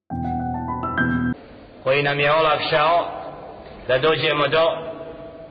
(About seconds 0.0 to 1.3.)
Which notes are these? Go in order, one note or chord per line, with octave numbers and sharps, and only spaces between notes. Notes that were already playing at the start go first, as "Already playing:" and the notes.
E2 B2 G5
F#5
F#5
A5
B5
E6
E2 B2 G6